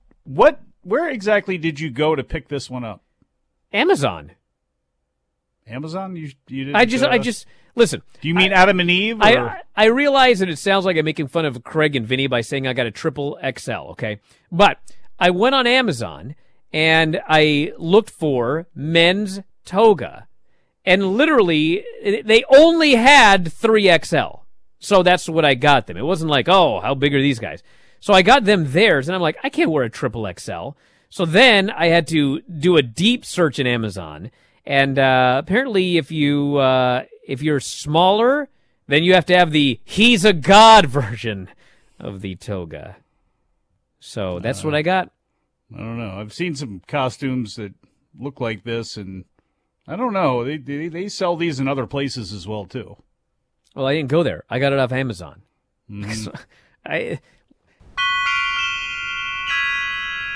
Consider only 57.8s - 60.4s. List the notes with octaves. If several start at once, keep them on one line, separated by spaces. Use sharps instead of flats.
C#6 F#6 B6 D#7 G7
C#6 F6 C7 D7 F7
F6 E7 G7
E6 G#6 B6 D#7 F7 F#7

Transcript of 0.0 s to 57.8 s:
what where exactly did you go to pick this one up? Amazon. Amazon? You you didn't I just, uh, I just listen. Do you mean Adam and Eve? Or? I I realize that it sounds like I'm making fun of Craig and Vinny by saying I got a triple XL, okay? But I went on Amazon and I looked for men's toga, and literally they only had three XL. So that's what I got them. It wasn't like, oh, how big are these guys? So I got them theirs, and I'm like, I can't wear a triple XL. So then I had to do a deep search in Amazon, and uh, apparently, if you uh, if you're smaller, then you have to have the "He's a God" version of the toga. So that's what I got. I don't know. I've seen some costumes that look like this, and I don't know. They they, they sell these in other places as well too. Well, I didn't go there. I got it off Amazon. Mhm. I,